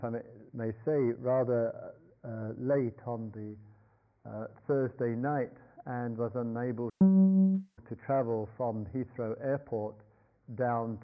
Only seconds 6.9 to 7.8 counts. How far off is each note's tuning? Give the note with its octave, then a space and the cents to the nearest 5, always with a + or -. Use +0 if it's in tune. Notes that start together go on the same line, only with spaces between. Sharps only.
G3 -45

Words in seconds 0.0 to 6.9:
I may, say, rather uh, late on the uh, Thursday night and was unable